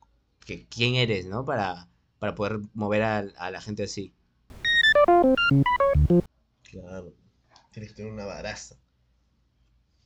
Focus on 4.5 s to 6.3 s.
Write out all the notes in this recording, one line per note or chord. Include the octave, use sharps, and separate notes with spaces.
A#6
A6
D5
F4
C4
F6
C#3
B5
C#5
D2
F3